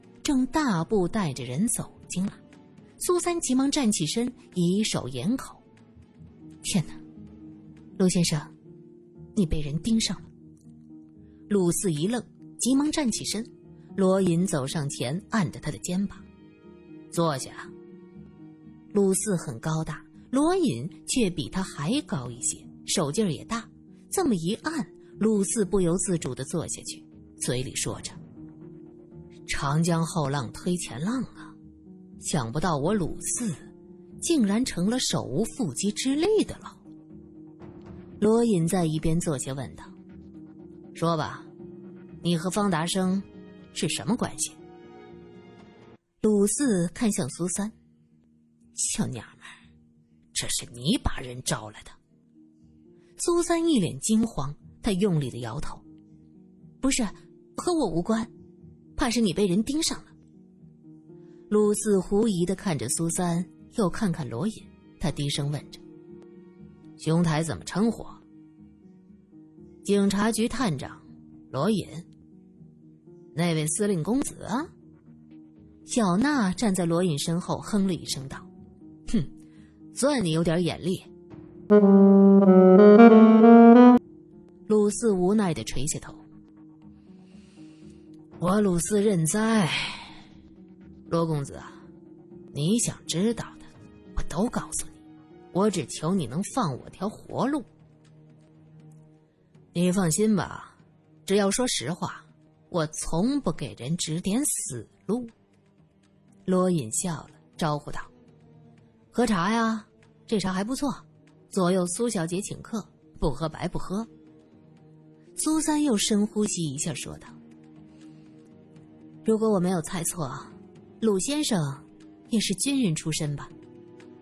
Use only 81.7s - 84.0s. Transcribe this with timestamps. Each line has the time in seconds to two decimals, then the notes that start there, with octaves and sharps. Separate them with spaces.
81.71 G#3
81.81 G3
82.41 G3
82.45 F#3
82.77 G#3
82.98 A#3
83.09 A3
83.42 A#3
83.75 B3